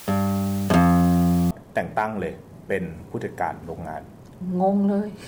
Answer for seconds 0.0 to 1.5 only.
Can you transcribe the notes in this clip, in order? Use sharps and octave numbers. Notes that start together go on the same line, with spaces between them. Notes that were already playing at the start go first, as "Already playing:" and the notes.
G2
F#2
F2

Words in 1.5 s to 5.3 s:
แต่งตั้งเลยเป็นผู้จัดการโรงงานงงเลย